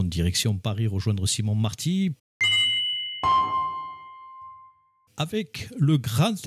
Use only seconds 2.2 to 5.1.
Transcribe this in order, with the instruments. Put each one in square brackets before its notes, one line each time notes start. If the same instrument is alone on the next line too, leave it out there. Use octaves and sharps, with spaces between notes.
[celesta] C7 F#7
[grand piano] C6